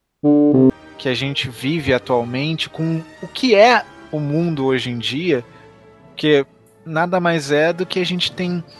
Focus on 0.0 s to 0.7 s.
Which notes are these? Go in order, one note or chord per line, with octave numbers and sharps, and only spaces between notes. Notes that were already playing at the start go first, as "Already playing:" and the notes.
D3
C3